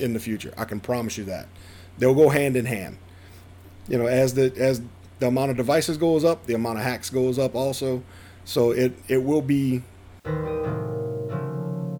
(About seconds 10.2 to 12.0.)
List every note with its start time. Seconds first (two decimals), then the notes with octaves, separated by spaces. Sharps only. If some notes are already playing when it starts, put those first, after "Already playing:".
10.24 A1 D#2 D#3 B4 C5 A#6
10.43 G3 G4 D#6
10.63 A2 C3 D#3 F#3 G#3 A#3
11.29 C#3 F3 F#3 A3 A#3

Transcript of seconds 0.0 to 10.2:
in the future. I can promise you that they'll go hand in hand. You know, as the as the amount of devices goes up, the amount of hacks goes up also. So it it will be